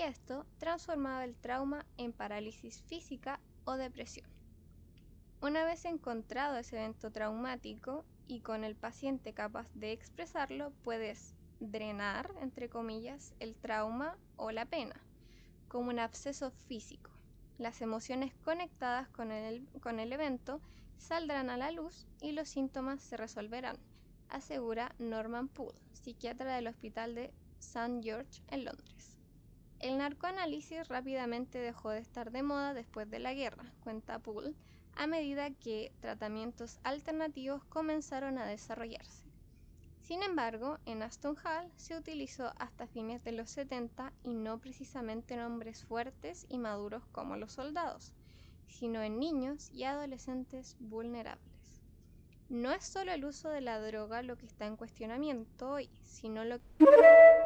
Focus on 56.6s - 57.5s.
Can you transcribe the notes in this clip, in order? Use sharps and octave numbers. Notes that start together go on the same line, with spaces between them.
D#4
C#5
D5
A#4
E5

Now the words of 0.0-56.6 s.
esto transformaba el trauma en parálisis física o depresión. Una vez encontrado ese evento traumático y con el paciente capaz de expresarlo, puedes drenar, entre comillas, el trauma o la pena, como un absceso físico. Las emociones conectadas con el, con el evento saldrán a la luz y los síntomas se resolverán, asegura Norman Poole, psiquiatra del Hospital de St. George en Londres. El narcoanálisis rápidamente dejó de estar de moda después de la guerra, cuenta Poole, a medida que tratamientos alternativos comenzaron a desarrollarse. Sin embargo, en Aston Hall se utilizó hasta fines de los 70 y no precisamente en hombres fuertes y maduros como los soldados, sino en niños y adolescentes vulnerables. No es solo el uso de la droga lo que está en cuestionamiento hoy, sino lo